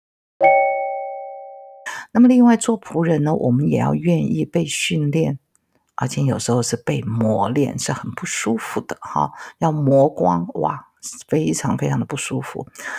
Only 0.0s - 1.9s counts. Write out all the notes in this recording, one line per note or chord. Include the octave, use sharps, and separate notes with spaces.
C#5 D#5 G5 C#7